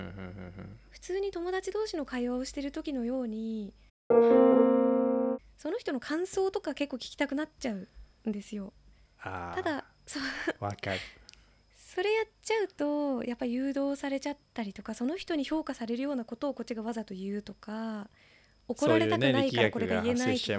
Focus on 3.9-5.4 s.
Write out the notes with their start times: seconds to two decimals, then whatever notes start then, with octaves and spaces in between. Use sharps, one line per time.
4.10 A#3
4.31 C4
4.52 A#3